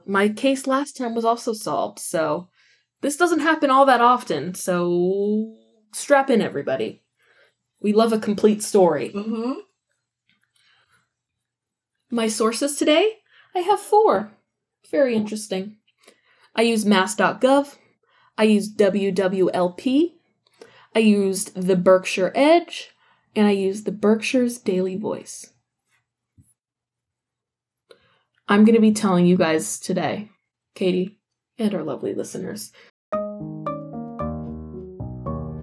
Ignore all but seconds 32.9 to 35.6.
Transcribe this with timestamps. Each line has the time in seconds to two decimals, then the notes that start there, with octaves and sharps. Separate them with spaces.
33.12 G#3 D#5 D#6
33.40 D#3
33.66 C#4 D5 D6
33.93 A#3
34.19 D#2 D5 D6
34.47 D#2
34.73 F#3
35.00 B1
35.26 D#2 C#5 C#6